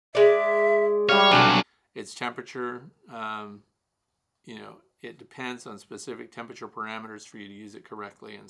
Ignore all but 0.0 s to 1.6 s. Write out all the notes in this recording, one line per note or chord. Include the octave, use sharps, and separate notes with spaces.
G#3 D5 E5
G3 G4 C#5 F5
B1 C3 F#3 A3 D4 F#4 G#5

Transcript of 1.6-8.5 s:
Its temperature, um, you know, it depends on specific temperature parameters for you to use it correctly and